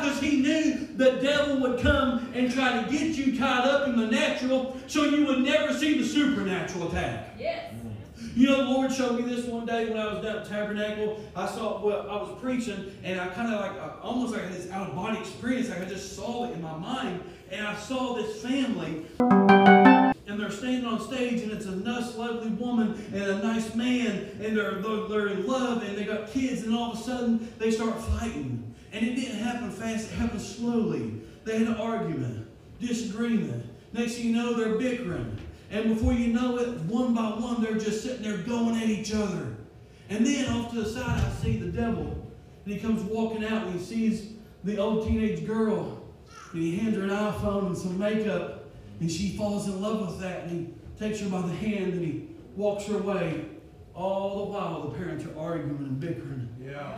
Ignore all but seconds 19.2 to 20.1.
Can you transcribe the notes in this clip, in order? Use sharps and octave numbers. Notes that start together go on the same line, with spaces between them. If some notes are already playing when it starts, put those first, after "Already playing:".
Already playing: B3
G3
G3 G5
G3 F#5
C4 A5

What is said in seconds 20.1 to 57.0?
and they're standing on stage, and it's a nice, lovely woman and a nice man, and they're, they're, they're in love, and they got kids, and all of a sudden they start fighting. And it didn't happen fast, it happened slowly. They had an argument, disagreement. Next thing you know, they're bickering. And before you know it, one by one, they're just sitting there going at each other. And then off to the side, I see the devil. And he comes walking out and he sees the old teenage girl. And he hands her an iPhone and some makeup. And she falls in love with that. And he takes her by the hand and he walks her away. All the while, the parents are arguing and bickering, Yeah.